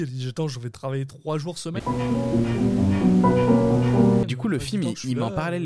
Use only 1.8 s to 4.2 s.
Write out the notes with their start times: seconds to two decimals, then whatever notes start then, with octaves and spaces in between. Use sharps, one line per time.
1.86 B2 B4 B5
2.09 A#3 C#4
2.32 A#2
2.55 G3 B3
2.78 G2
3.01 F#3 B3
3.23 B2 B4 B5
3.47 A#3 C#4
3.70 B2
3.93 G3 A#3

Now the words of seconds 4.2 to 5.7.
Mais du coup le film il, que je suis il met en là, parallèle euh,